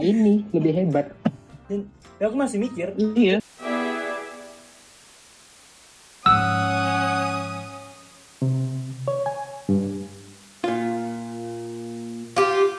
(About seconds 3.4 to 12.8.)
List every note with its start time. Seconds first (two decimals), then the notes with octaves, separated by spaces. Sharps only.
3.61 B3 E4 G4 G#4 D5 E5
6.26 G#2 F3 C#4 F#5 D#6 E6
8.42 C3
9.08 C#5
9.26 G#5
9.69 G2
10.64 A#2 F4
12.36 F4 G4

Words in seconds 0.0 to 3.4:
ini lebih hebat. Dan ya aku masih mikir, Iya,